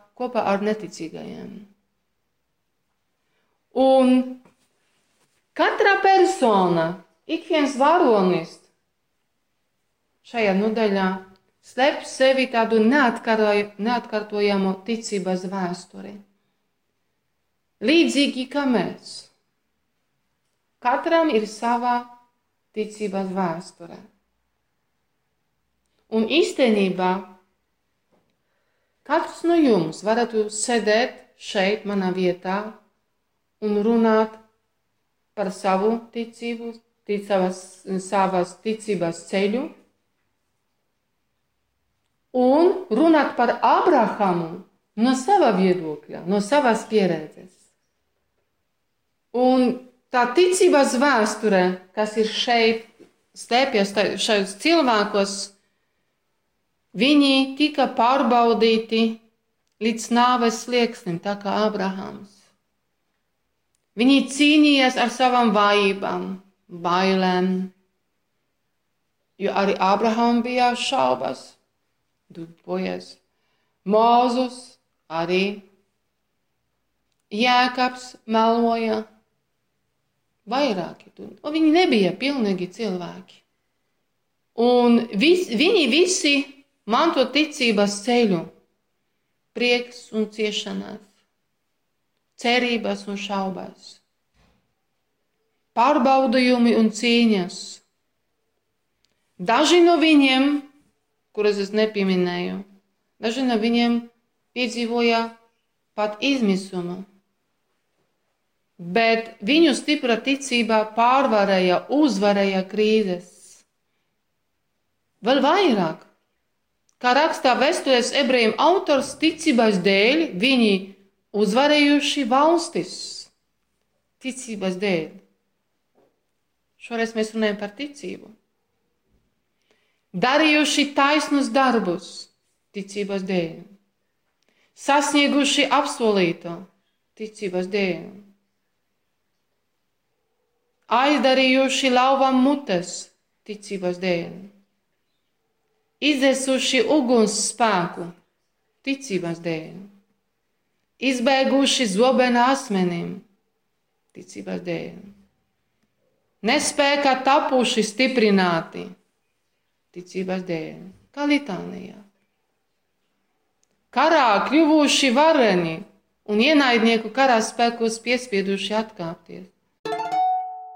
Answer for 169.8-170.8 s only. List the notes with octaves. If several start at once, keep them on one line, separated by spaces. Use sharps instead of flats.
A4
F5
A5
F5
F#5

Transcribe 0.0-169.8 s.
kopā ar neticīgajiem. Un katra persona, ik viens varonis šajā nodaļā slēp sevi tādu neatkārtojamu ticības vēsturi. Līdzīgi kā mēs. Katram ir sava ticības vēsture. Un īstenībā katrs no jums varētu sēdēt šeit, manā vietā, un runāt par savu ticību, ticavas, savas ticības ceļu, un runāt par Abrahamu no sava viedokļa, no savas pieredzes. Un tā ticības vēsture, kas ir šeit, slēpjas šajos cilvēkos, viņi tika pārbaudīti līdz nāves slieksnim, tā kā Abrahams. Viņi cīnījās ar savām vājībām, bailēm, jo arī Abrahamam bija šaubas, dupojas. Mūzus arī Jēkabs meloja, vairāki. Un viņi nebija pilnīgi cilvēki. Un vis, viņi visi manto ticības ceļu, prieks un ciešanās, cerības un šaubas, pārbaudījumi un cīņas. Daži no viņiem, kurus es nepieminēju, daži no viņiem piedzīvoja pat izmisumu bet viņu stipra ticībā pārvarēja, uzvarēja krīzes. Vēl vairāk, kā rakstā vēstures ebrejiem autors, ticības dēļ viņi uzvarējuši valstis. Ticības dēļ. Šoreiz mēs runājam par ticību. Darījuši taisnus darbus ticības dēļ. Sasnieguši apsolīto ticības dēļ aizdarījuši lauvam mutes ticības dēļ, izdesuši uguns spēku ticības dēļ, izbēguši zobena asmenim ticības dēļ, nespēkā tapuši stiprināti ticības dēļ, kā litānijā. Karā kļuvuši vareni un ienaidnieku karā spēkos piespieduši atkāpties